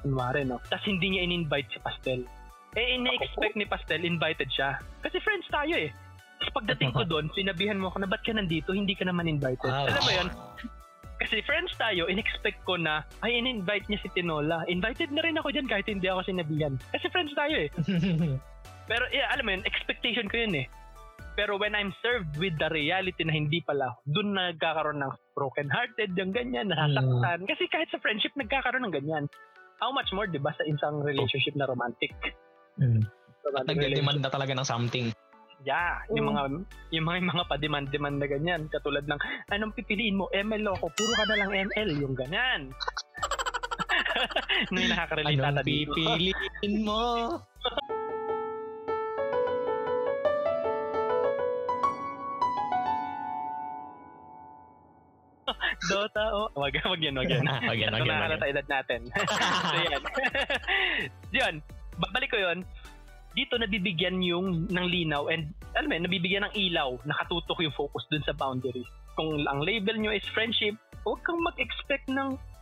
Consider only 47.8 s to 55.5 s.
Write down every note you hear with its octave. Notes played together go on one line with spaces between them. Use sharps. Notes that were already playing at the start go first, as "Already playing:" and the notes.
Already playing: G#5
A4
A4
A4
A4
C#5
B4
B4
A4
B4
C#5
D5
E5
A4
A4
B4
C#5
B4
B5
C#6
B5
G#5
F#5
A5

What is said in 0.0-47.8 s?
Kunwari, no? Tapos hindi niya in-invite si Pastel. Eh, ina-expect ni Pastel, invited siya. Kasi friends tayo eh. Tapos pagdating ko doon, sinabihan mo ako na ba't ka nandito, hindi ka naman invited. Ah, Alam mo yun? Kasi friends tayo, in-expect ko na, ay, in-invite niya si Tinola. Invited na rin ako dyan kahit hindi ako sinabihan. Kasi friends tayo eh. Pero yeah, alam mo yun, expectation ko yun eh. Pero when I'm served with the reality na hindi pala, dun nagkakaroon ng broken hearted, yung ganyan, nasasaktan. Mm. Kasi kahit sa friendship, nagkakaroon ng ganyan. How much more, di ba, sa isang relationship na romantic? Mm. Romantic Nag-demand na talaga ng something. Yeah, yung mm. mga yung mga mga pa-demand-demand na ganyan, katulad ng anong pipiliin mo, ML o puro ka na lang ML, yung ganyan. Nung nakaka-relate anong pipiliin mo?